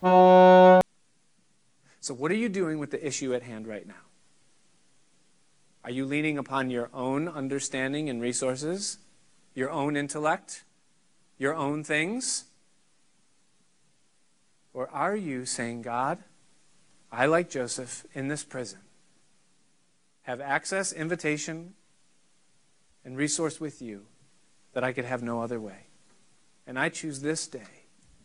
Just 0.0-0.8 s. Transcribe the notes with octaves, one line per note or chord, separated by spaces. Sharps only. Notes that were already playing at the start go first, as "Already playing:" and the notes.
F#3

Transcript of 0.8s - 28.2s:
So, what are you doing with the issue at hand right now? Are you leaning upon your own understanding and resources, your own intellect, your own things? Or are you saying, God, I, like Joseph in this prison, have access, invitation, and resource with you that I could have no other way? And I choose this day